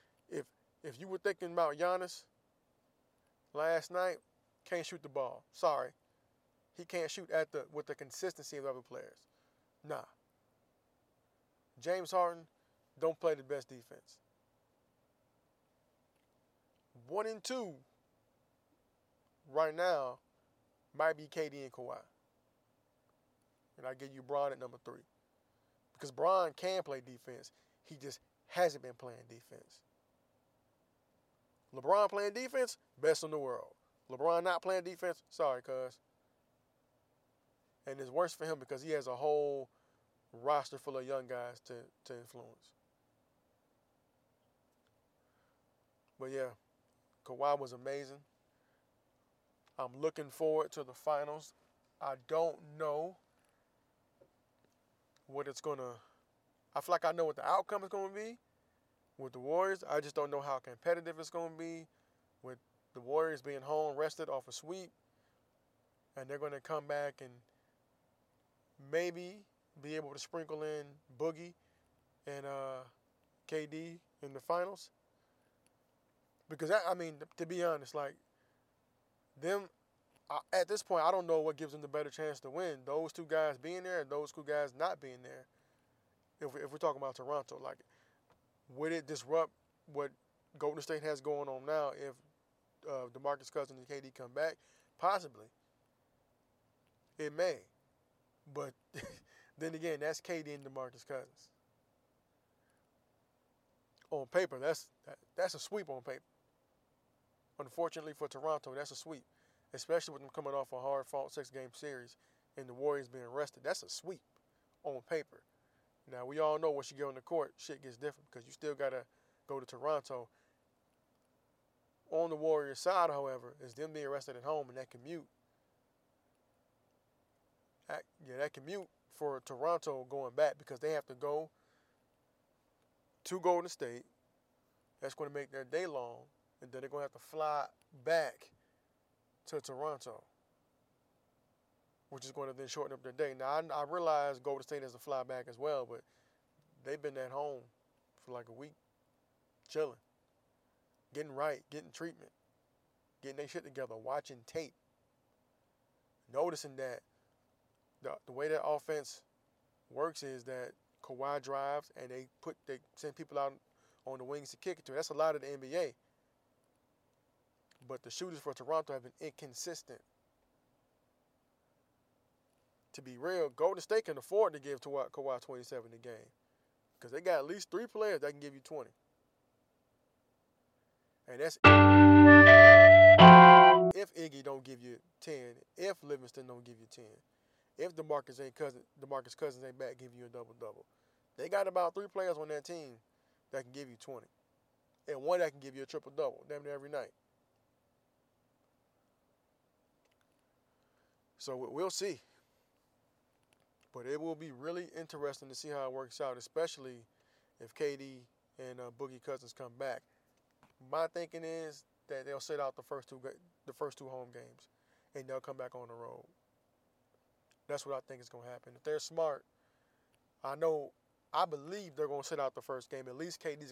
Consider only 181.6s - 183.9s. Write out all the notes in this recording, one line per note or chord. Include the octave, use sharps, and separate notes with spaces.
G2 D4 G4 F6
D5
E5
F3 F#4 C5 E5 F5 G5 B5